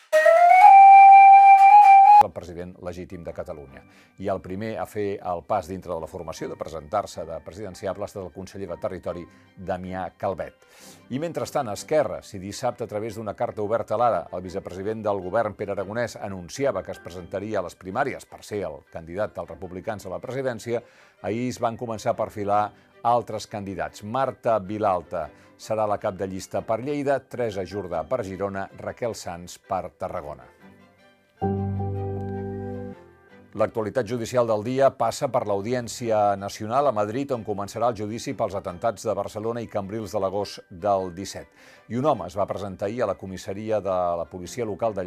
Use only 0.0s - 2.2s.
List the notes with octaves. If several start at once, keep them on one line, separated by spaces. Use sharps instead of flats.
D#5
E5
F5
F#5
G#5
G5
G5
G#5
G5
G#5